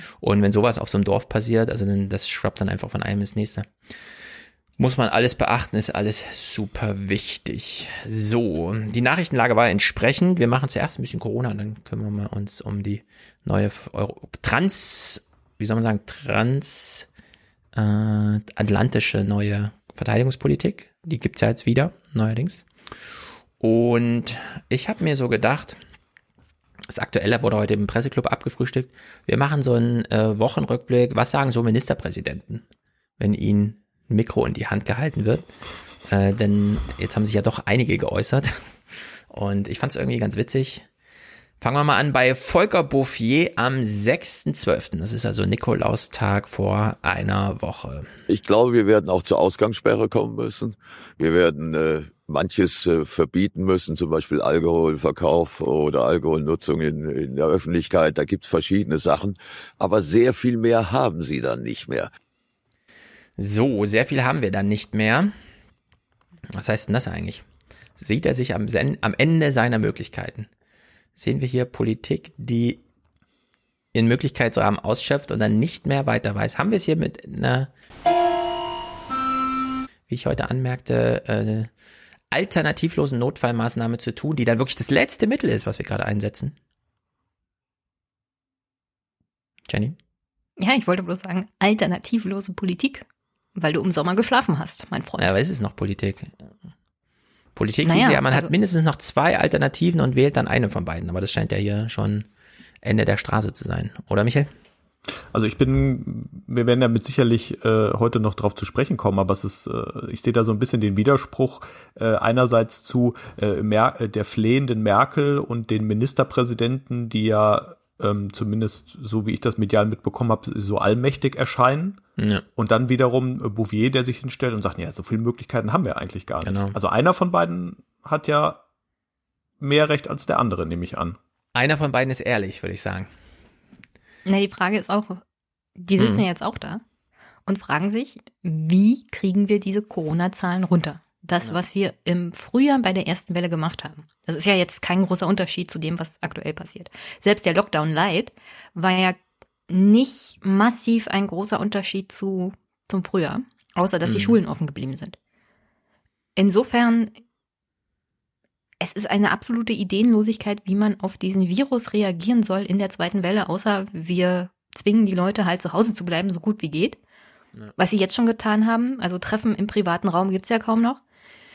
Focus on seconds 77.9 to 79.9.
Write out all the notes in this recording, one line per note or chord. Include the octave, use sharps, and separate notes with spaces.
E4 F4 F5 G#5 A#5 B5
C4 E6